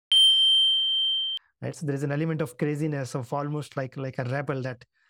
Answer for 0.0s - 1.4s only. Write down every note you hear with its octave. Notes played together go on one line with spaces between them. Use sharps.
G7